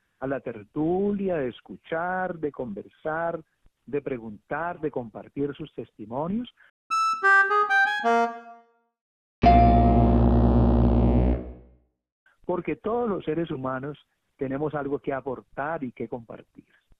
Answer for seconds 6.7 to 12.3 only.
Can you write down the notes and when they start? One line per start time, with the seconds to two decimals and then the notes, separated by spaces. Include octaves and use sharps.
6.91 E6
7.23 G4
7.50 G#4
7.69 G5
7.86 G#5
8.04 A#3
9.43 B1 A#2 F5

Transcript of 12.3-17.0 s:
porque todos los seres humanos tenemos algo que aportar y que compartir.